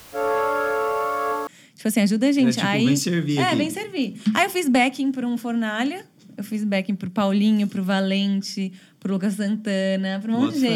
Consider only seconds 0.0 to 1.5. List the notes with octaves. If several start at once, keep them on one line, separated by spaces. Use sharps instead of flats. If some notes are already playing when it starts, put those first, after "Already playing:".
D4 A4 C#5 F5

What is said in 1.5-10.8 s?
Tipo assim, ajuda a gente. tipo, aí vem servir É, aqui. vem servir. Aí eu fiz backing para um Fornalha, eu fiz backing pro Paulinho, pro Valente, pro Lucas Santana, pra um monte de fé.